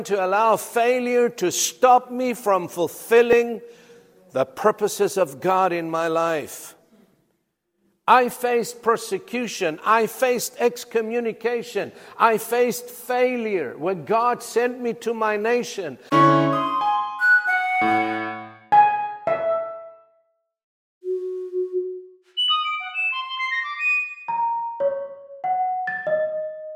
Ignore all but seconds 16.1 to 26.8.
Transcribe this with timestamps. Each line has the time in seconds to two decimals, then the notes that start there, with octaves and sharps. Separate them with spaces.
16.12 D3 C#4 E4 C#6
16.53 C6 D#6
16.81 G#5
17.20 F#6
17.47 F#5
17.81 A2
18.72 G#5
19.27 E5
21.03 F#4
22.37 F#7
22.49 D#6
22.65 D7
22.80 F#5
22.94 E7
23.12 C6
23.27 C6
23.39 C7
23.51 A#6
23.64 D6
23.79 D#7
24.28 A#5
24.80 C#5
25.44 F#5
25.87 A6
26.07 D#5